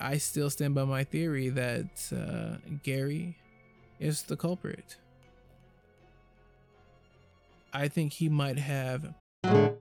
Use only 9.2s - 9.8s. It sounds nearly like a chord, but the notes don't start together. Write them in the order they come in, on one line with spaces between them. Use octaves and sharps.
F#3 A2 G#3 D3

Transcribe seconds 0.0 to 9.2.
I still stand by my theory that uh, Gary is the culprit. I think he might have